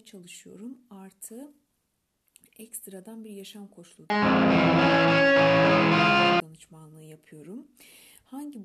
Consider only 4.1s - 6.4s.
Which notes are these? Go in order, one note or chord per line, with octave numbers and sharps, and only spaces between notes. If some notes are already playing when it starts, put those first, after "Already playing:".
Already playing: G#3
F2
E3
C#4
C#4
E3
G#3
F4
F3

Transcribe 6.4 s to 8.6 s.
danışmanlığı yapıyorum. Hangi